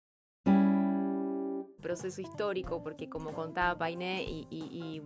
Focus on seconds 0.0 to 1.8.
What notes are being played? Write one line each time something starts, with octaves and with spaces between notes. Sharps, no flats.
G3 C#4 E4 G4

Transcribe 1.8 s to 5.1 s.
proceso histórico, porque como contaba Painé, y,